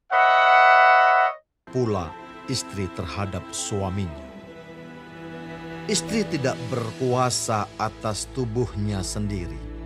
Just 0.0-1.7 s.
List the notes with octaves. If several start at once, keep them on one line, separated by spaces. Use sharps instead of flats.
B4 C#5 D#5 E5 F#5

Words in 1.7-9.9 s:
pula istri terhadap suaminya. Istri tidak berkuasa atas tubuhnya sendiri,